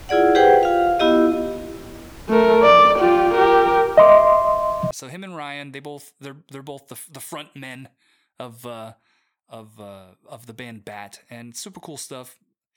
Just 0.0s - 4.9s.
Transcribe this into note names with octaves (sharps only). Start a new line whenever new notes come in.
E4 F4 G#4 D5 F#5
G4 G#4 B4 C5 F#5 G5
F4 F5
B3 E4 G4 D#5
A3 A#4
D5
F4 G4
G4 A#4
D#5 E5 C6 D6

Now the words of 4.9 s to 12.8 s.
So him and Ryan, they both they're they're both the the front men of uh of uh of the band Bat and super cool stuff